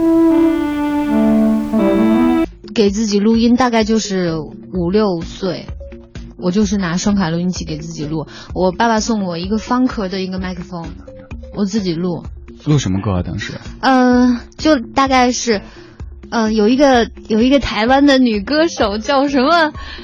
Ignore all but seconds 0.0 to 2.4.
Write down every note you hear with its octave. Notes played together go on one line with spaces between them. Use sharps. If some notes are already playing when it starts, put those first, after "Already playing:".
Already playing: E4
D4
A3
A3
G3 E4
A3
A3
B3